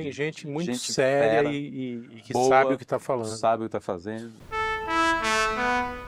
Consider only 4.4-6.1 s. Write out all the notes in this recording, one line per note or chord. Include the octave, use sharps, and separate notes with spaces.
A4
E4
A3
B3